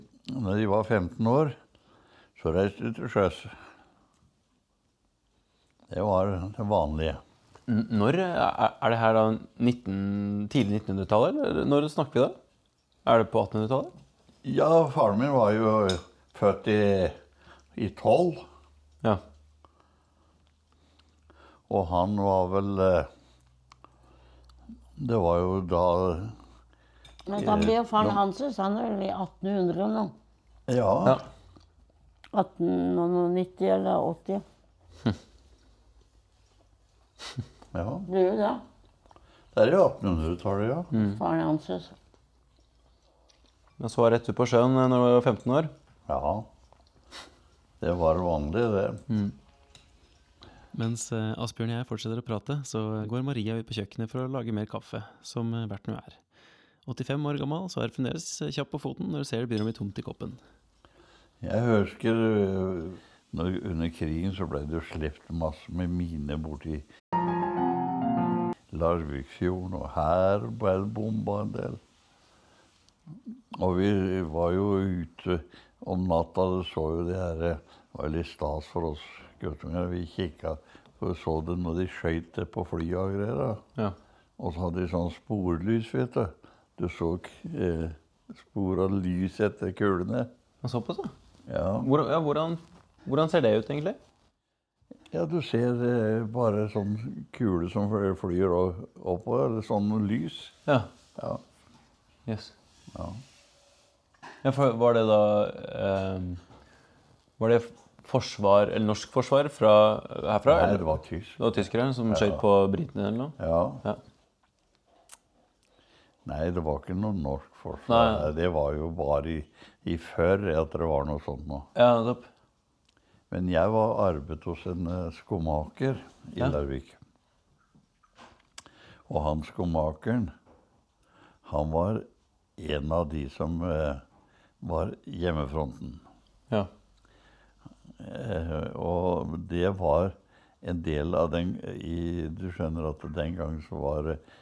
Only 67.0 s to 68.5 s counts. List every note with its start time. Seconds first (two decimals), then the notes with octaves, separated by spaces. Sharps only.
67.12 F3 A#5
67.27 F3 G#5
67.42 F3 G#5
67.57 C3 F#5
67.72 C3
67.87 C3
68.02 A#2 F5
68.17 F3
68.32 F3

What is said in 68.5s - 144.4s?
Larviksfjorden, og her ble det bomba en del. Og vi var jo ute om natta, det så jo de her Det var litt stas for oss guttunger. Vi kikka, for vi så det når de skøyt det på flyet og greier. Ja. Og så hadde de sånn sporlys, vet du. Du så eh, spor av lys etter kulene. Og Såpass, ja. Ja. Hvordan, ja hvordan, hvordan ser det ut, egentlig? Ja, du ser eh, bare sånn kule som flyr oppover, eller sånn lys. Ja. Ja. Yes. ja. Ja, for var det da eh, Var det forsvar, eller norsk forsvar fra, herfra? Nei, eller? det var tysk. Det var tyskere som skjøt på britene eller noe? Ja. Ja. Nei, det var ikke noe norsk forsvar. Nei. Det var jo bare i, i før at det var noe sånt noe. Ja, nettopp. Men jeg var arbeidet hos en eh, skomaker i Ja. Larvik. Og han skomakeren, han var en av de som eh, var hjemmefronten. Ja. Eh, og det var en del av den i, Du skjønner at den gang så var det